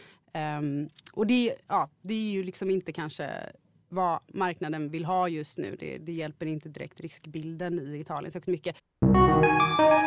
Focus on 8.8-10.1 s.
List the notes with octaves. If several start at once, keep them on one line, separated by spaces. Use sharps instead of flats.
C2
F#4
D#3
G#5
D6
D#4
G#5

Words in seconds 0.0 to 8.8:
Um, och det, ja, det är ju liksom inte kanske vad marknaden vill ha just nu. Det, det, hjälper inte direkt riskbilden i Italien särskilt mycket.